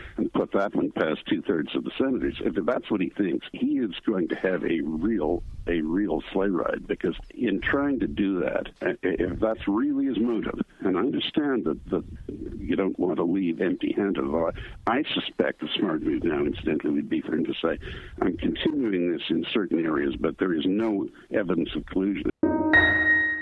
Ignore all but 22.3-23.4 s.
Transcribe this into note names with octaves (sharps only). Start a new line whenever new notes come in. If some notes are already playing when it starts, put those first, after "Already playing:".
D#4
A#6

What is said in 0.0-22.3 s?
and put that one past two thirds of the senators. If that's what he thinks, he is going to have a real a real sleigh ride because in trying to do that, uh, if that's really his motive, and I understand that, that you don't want to leave empty handed, I suspect the smart move now, incidentally, would be for him to say, I'm continuing this in certain areas, but there is no evidence of collusion.